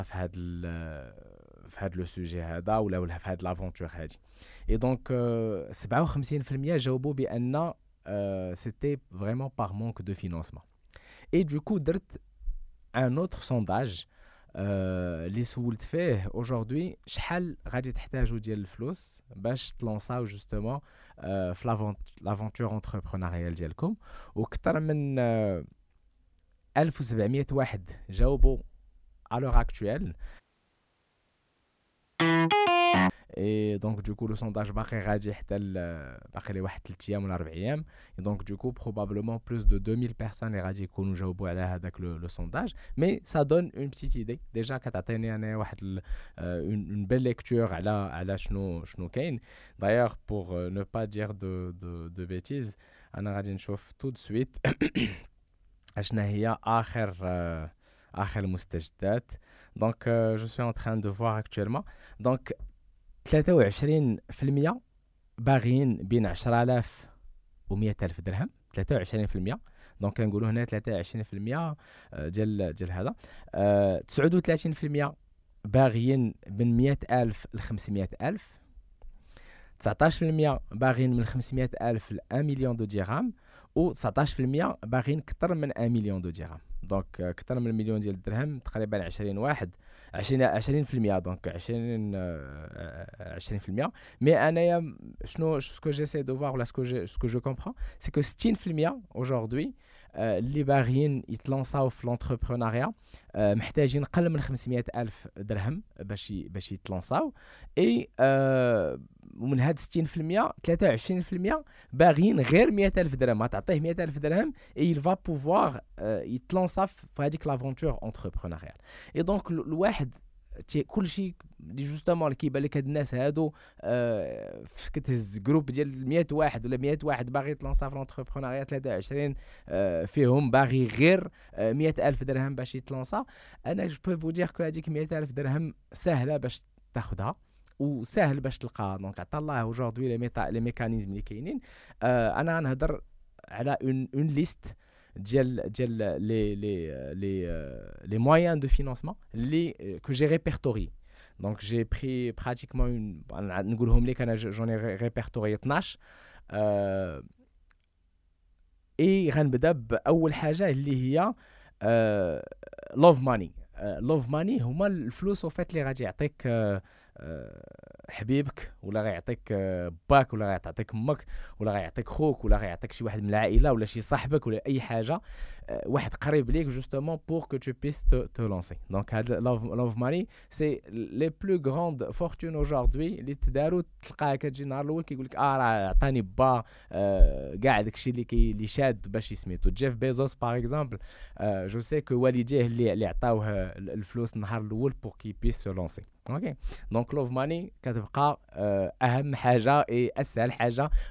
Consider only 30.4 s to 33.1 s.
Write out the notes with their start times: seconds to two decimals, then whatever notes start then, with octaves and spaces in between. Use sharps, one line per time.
32.21 E3
32.52 G#4
32.67 F4
32.94 F#2